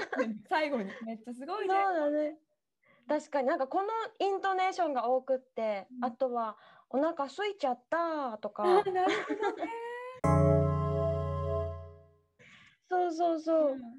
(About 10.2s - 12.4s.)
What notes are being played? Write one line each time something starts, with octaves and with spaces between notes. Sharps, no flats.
F2 D3 G#4 C#5 E5 C6